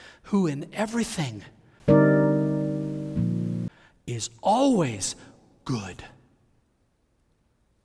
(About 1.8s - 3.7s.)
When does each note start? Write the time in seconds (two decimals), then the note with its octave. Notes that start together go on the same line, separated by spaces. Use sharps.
1.88 D3 G3 C4 D#4 A#4 D5
3.16 A#2 F3 A#3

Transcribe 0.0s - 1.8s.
who in everything